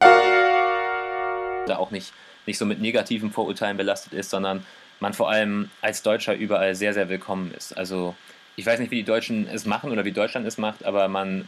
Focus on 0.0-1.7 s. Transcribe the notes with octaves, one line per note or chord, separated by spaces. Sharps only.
F#4 A#4 D5 F5 F#5